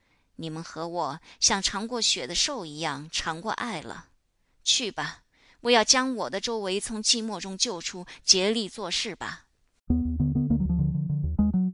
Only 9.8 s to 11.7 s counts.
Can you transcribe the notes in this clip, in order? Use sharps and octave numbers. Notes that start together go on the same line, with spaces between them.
D#2 B3
D#2
D3 B3
D3 B3
D2 A#3
F#3
D2 F3
D3
D3
D3
D#2
D#2 G#3
F#3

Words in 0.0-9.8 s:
你们和我像尝过血的兽一样尝过爱了。去吧，我要将我的周围从寂寞中救出，竭力做事吧。